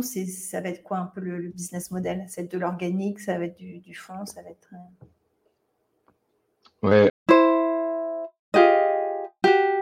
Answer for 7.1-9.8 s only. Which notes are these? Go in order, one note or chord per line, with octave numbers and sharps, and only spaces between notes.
E4 C5
F4 G4 G#4 D#5
F#4 G4